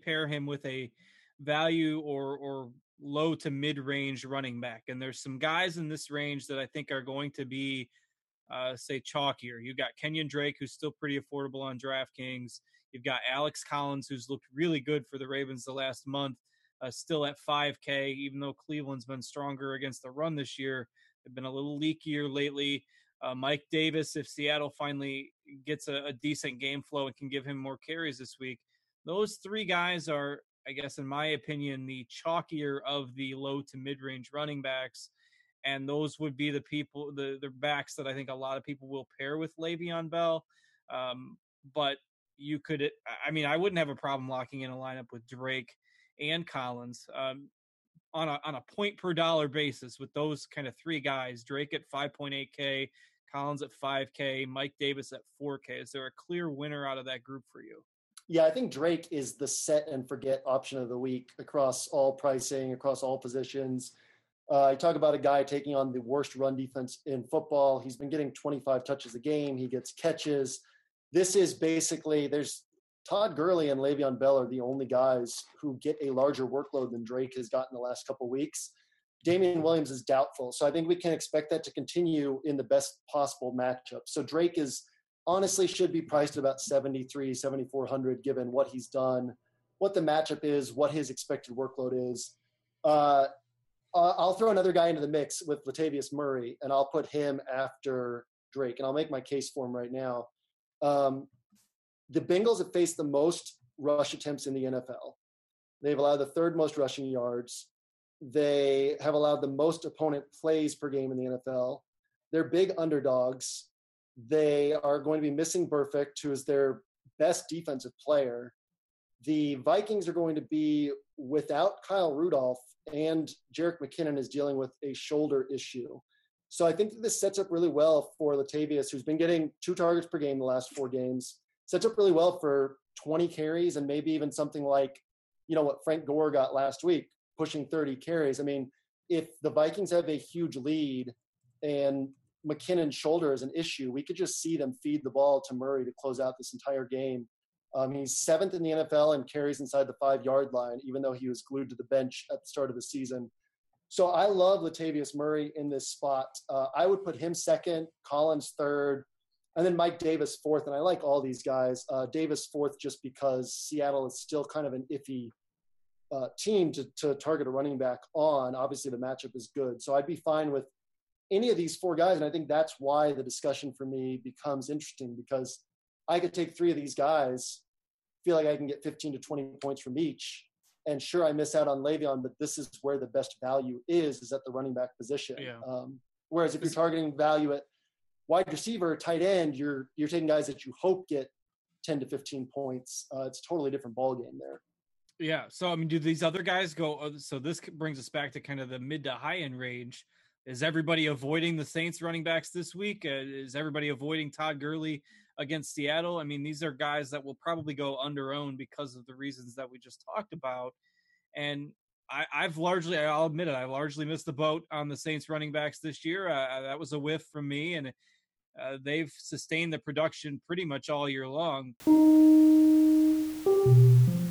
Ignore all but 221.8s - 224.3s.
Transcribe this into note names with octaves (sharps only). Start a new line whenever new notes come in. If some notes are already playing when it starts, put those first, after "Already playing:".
D#4
G4
B2
F3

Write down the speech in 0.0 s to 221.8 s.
pair him with a value or or low to mid range running back. And there's some guys in this range that I think are going to be, uh, say, chalkier. You've got Kenyan Drake, who's still pretty affordable on DraftKings. You've got Alex Collins, who's looked really good for the Ravens the last month, uh, still at 5K, even though Cleveland's been stronger against the run this year. They've been a little leakier lately. Uh, Mike Davis, if Seattle finally gets a, a decent game flow and can give him more carries this week, those three guys are I guess, in my opinion, the chalkier of the low to mid range running backs. And those would be the people, the, the backs that I think a lot of people will pair with Le'Veon Bell. Um, but you could, I mean, I wouldn't have a problem locking in a lineup with Drake and Collins um, on a on a point per dollar basis with those kind of three guys. Drake at 5.8k, Collins at 5k, Mike Davis at 4k. Is there a clear winner out of that group for you? Yeah, I think Drake is the set and forget option of the week across all pricing, across all positions. Uh, talk about a guy taking on the worst run defense in football. He's been getting 25 touches a game. He gets catches. This is basically there's Todd Gurley and Le'Veon Bell are the only guys who get a larger workload than Drake has gotten the last couple weeks. Damien Williams is doubtful, so I think we can expect that to continue in the best possible matchup. So Drake is honestly should be priced at about 73, 7400 given what he's done, what the matchup is, what his expected workload is. Uh, I'll throw another guy into the mix with Latavius Murray, and I'll put him after Drake, and I'll make my case for him right now. Um, the Bengals have faced the most rush attempts in the NFL. They've allowed the third most rushing yards. They have allowed the most opponent plays per game in the NFL. They're big underdogs. They are going to be missing Burfict, who is their best defensive player. The Vikings are going to be without Kyle Rudolph, and Jerick McKinnon is dealing with a shoulder issue. So I think this sets up really well for Latavius, who's been getting two targets per game the last four games. Sets up really well for 20 carries and maybe even something like, you know, what Frank Gore got last week, pushing 30 carries. I mean, if the Vikings have a huge lead and McKinnon's shoulder is an issue, we could just see them feed the ball to Murray to close out this entire game. Um, he's seventh in the NFL and carries inside the five yard line, even though he was glued to the bench at the start of the season. So I love Latavius Murray in this spot. Uh, I would put him second, Collins third, and then Mike Davis fourth. And I like all these guys. Uh, Davis fourth just because Seattle is still kind of an iffy uh, team to, to target a running back on. Obviously, the matchup is good. So I'd be fine with any of these four guys. And I think that's why the discussion for me becomes interesting because I could take three of these guys, feel like I can get 15 to 20 points from each. And sure, I miss out on Le'Veon, but this is where the best value is, is at the running back position. Yeah. Um, whereas if you're targeting value at wide receiver, tight end, you're you're taking guys that you hope get 10 to 15 points. Uh, it's a totally different ball game there. Yeah. So I mean, do these other guys go? Uh, so this brings us back to kind of the mid to high end range. Is everybody avoiding the Saints running backs this week? Uh, is everybody avoiding Todd Gurley against Seattle? I mean, these are guys that will probably go under owned because of the reasons that we just talked about. And I, have largely, I'll admit it, I largely missed the boat on the Saints running backs this year. Uh, that was a whiff from me, and uh, they've sustained the production pretty much all year long.